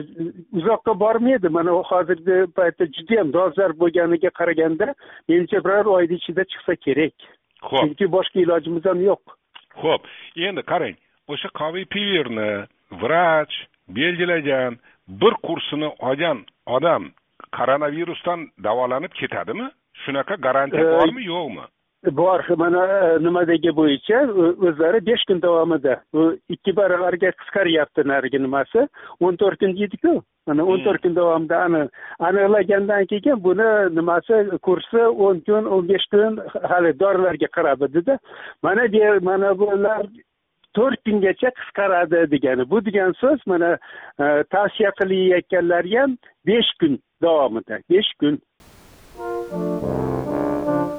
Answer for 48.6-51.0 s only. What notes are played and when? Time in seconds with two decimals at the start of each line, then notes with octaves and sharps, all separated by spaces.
49.18 F4 A#4
49.51 F3 A3 D4
49.81 C2 F2
50.25 G1 C#2 D4
50.65 C#3 F3 D4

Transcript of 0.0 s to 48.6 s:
Uzoqqa bormaydi. Mana hozirgi paytda judayam dolzarb bo'lganiga qaraganda menimcha bir oyni ichida chiqsa kerak. Ho'p chunki boshqa ilojimiz ham yo'q. Ho'p endi qarang o'sha pivirni vrach belgilagan bir kursini olgan odam koronavirusdan davolanib ketadimi? Shunaqa garantiya bormi yo'qmi bor mana e, nimadagi bo'yicha e, o'zlari besh kun davomida bu ikki baravarga qisqaryapti narigi nimasi. o'n to'rt kun deydiku. Mana o'n to'rt kun davomida ani aniqlagandan keyin buni nimasi kursi o'n kun o'n besh kun hali dorilarga qarab edida mana bu mana bular to'rt kungacha qisqaradi degani. Bu degan so'z mana e, tavsiya qilayotganlari ham besh kun davomida besh kun